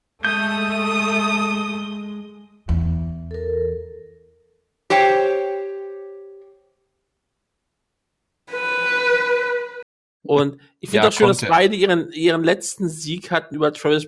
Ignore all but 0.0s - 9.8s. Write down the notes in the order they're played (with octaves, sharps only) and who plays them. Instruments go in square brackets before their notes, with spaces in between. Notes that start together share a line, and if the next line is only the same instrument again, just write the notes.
[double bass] G#3 [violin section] A3 [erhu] D#6 [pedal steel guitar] G6
[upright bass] E2
[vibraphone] A4 A#4
[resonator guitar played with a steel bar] G4 C5 C#5 G5
[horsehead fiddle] B4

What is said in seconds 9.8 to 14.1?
Und ich finde ja, auch schön, dass beide ihren, ihren letzten Sieg hatten über Travis